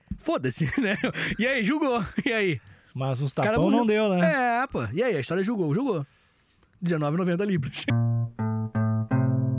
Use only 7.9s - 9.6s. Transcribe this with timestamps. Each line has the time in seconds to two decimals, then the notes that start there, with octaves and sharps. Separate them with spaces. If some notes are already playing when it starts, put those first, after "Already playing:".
Already playing: A#2
8.39 A2
8.75 A2
9.11 A2 C3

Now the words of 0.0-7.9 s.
foda-se, né? E aí, julgou. E aí? Mas uns O cara tapão morreu. não deu, né? É, pô. E aí, a história julgou, julgou. R$19,90 libras.